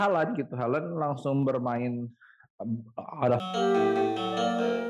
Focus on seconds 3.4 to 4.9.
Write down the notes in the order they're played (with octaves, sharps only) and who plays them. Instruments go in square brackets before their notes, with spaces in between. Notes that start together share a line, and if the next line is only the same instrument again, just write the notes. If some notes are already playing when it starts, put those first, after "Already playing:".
Already playing: [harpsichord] F#3
[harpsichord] A#3 [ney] A4
[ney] G4
[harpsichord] A2
A2
[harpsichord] F#3 [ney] A4
[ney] D5
[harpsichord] A#3
[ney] D5
[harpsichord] D2 [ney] A#4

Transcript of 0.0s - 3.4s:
Halan gitu. Halan langsung bermain ada